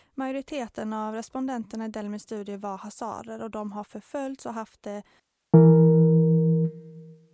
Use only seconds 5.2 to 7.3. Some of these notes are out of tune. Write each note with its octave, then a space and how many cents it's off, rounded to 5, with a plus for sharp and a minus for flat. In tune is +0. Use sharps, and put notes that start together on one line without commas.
E3 +0 A#4 +0